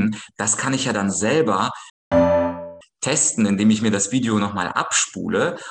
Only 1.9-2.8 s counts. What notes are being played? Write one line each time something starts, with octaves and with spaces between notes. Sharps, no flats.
F2 D5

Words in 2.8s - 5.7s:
testen, indem ich mir das Video nochmal abspule.